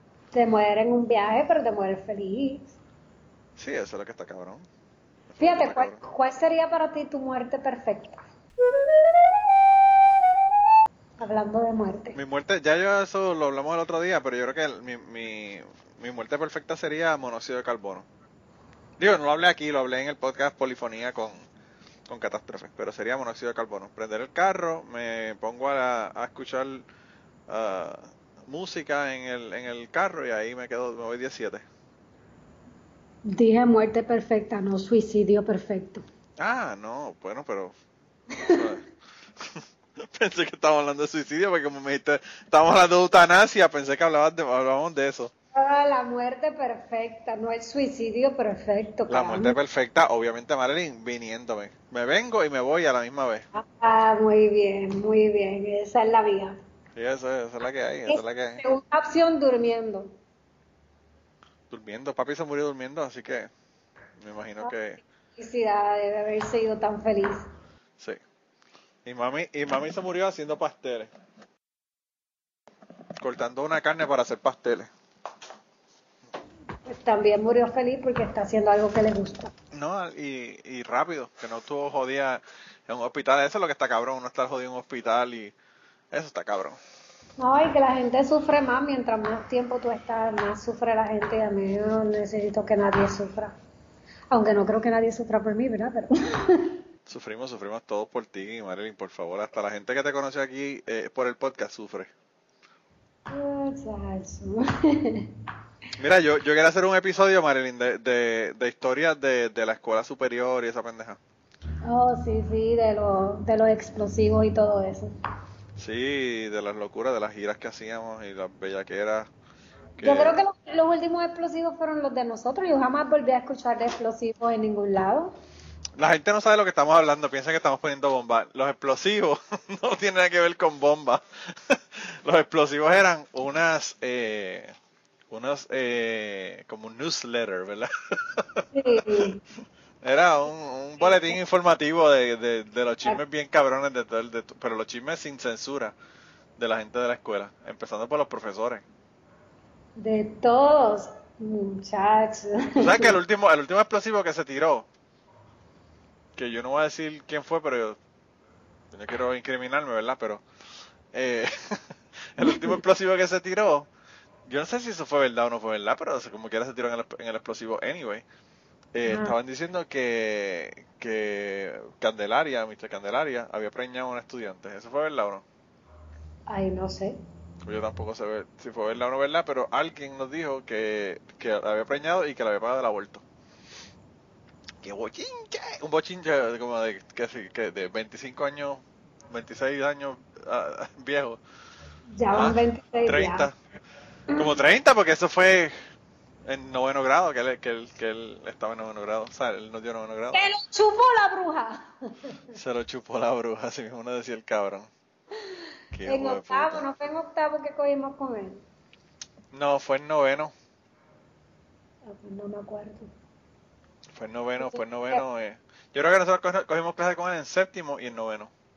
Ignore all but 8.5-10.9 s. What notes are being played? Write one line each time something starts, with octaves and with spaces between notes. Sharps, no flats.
B4
C#5
D#5
E5
F5
F#5
G#5
G5
F#5
G5
G#5
A5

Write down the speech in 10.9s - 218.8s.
Hablando de muerte. Mi muerte, ya yo eso lo hablamos el otro día, pero yo creo que el- mi, mi, mi muerte perfecta sería monóxido de carbono. Digo, no lo hablé aquí, lo hablé en el podcast Polifonía con, con Catástrofe, pero sería monóxido de carbono. Prender el carro, me pongo a, a escuchar ah, música en el, en el carro y ahí me quedo, me voy 17. Dije muerte perfecta, no suicidio perfecto. Ah, no, bueno, pero... pensé que estábamos hablando de suicidio, porque como me dijiste, estábamos hablando de eutanasia, pensé que hablabas de, hablábamos de eso. Ah, la muerte perfecta, no el suicidio perfecto. La caramba. muerte perfecta, obviamente Marilyn, viniéndome. Me vengo y me voy a la misma vez. Ah, muy bien, muy bien, esa es la vía. Sí, eso, es- esa es la que hay, esa es la que hay. Segunda opción, durmiendo. Durmiendo, papi se murió durmiendo, así que me imagino que Felicidad de haber sido tan feliz. sí. Y mami, y mami se murió haciendo pasteles. cortando una carne para hacer pasteles. Pues también murió feliz porque está haciendo algo que le gusta. No, y, y rápido, que no estuvo jodida en un hospital. Eso es lo que está cabrón, uno estar jodido en un hospital y eso está cabrón. No, y que la gente sufre más, mientras más tiempo tú estás, más sufre la gente y a mí no necesito que nadie sufra. Aunque no creo que nadie sufra por mí, ¿verdad? Pero... Sufrimos, sufrimos todos por ti, Marilyn, por favor. Hasta la gente que te conoce aquí eh, por el podcast sufre. Mira, yo, yo quiero hacer un episodio, Marilyn, de, de, de historias de, de la escuela superior y esa pendeja. Oh, sí, sí, de, lo, de los explosivos y todo eso. Sí, de las locuras, de las giras que hacíamos y las bellaqueras. que- Yo creo que los, los últimos explosivos fueron los de nosotros. Yo jamás volví a escuchar de explosivos en ningún lado. La gente no sabe lo que estamos hablando, piensa que estamos poniendo bombas. Los explosivos no tienen nada que ver con bombas. Los explosivos eran unas, eh, unos, eh, como un newsletter, ¿verdad? Sí. Era un, un boletín informativo de, de, de los chismes bien cabrones, de todo el, de, pero los chismes sin censura de la gente de la escuela, empezando por los profesores. De todos, muchachos. ¿Tú sabes que el último, el último explosivo que se tiró, que yo no voy a decir quién fue, pero yo, yo no quiero incriminarme, ¿verdad? Pero eh, el último explosivo que se tiró, yo no sé si eso fue verdad o no fue verdad, pero como quiera se tiró en el, en el explosivo anyway. Eh, estaban diciendo que, que Candelaria, Mr. Candelaria, había preñado a un estudiante. ¿Eso fue verdad o no? Ay, no sé. Pues Yo tampoco sé ver- si fue verdad o no verdad, pero alguien nos dijo que, que la había preñado y que le había pagado el aborto. ¡Qué bochinche! Un bochinche como de, que, que de 25 años, 26 años ah, viejo. Ya van Ah, 26 30. ya. Como 30, porque eso fue en noveno grado, que él, que él, que él estaba en noveno grado. O sea, él nos dio noveno grado. ¡Que lo chupó la bruja! Se lo chupó la bruja, así mismo uno decía el cabrón. Qué en octavo, no fue en octavo que cogimos con él. No, fue en noveno. Ah, pues no me acuerdo. Fue en noveno, fue en noveno. Eh. Yo creo que nosotros cogi- cogimos clase con él en séptimo y en noveno.